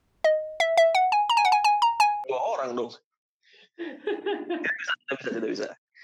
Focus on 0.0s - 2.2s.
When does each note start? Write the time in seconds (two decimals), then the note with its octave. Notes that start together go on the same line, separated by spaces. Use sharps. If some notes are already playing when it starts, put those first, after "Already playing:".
0.24 D#5
0.60 E5
0.78 E5
0.95 F#5
1.12 G#5
1.29 A#5
1.37 G#5
1.45 F#5
1.52 G#5
1.64 G#5
1.82 A#5
2.00 G#5